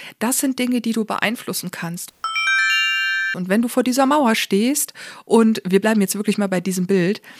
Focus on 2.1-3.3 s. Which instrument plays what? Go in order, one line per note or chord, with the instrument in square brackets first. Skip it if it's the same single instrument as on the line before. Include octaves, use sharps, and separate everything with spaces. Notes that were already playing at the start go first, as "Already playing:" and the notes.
[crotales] E6
D7
G6
A6
F7